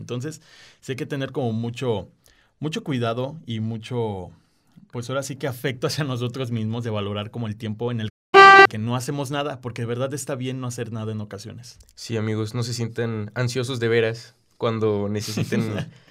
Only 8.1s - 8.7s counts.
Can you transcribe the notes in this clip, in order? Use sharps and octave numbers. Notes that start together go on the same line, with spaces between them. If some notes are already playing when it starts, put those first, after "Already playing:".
G4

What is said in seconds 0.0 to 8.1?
Entonces, sí hay que tener como mucho, mucho cuidado y mucho, pues ahora sí que afecto hacia nosotros mismos de valorar como el tiempo en el